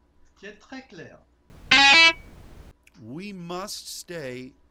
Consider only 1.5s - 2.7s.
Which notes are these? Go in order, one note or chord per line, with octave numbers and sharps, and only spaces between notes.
C4
C#4
E4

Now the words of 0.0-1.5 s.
qui est très claire.